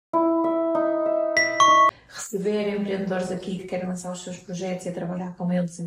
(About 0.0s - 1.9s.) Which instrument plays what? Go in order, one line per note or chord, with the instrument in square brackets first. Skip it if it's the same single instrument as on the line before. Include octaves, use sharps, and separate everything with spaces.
[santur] E4
E5
D#4
E5
[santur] E5 [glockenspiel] B6
[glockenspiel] C#6
[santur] D#4